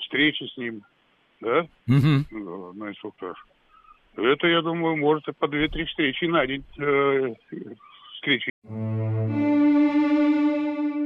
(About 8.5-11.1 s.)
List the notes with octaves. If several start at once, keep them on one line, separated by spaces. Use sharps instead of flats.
A2
D4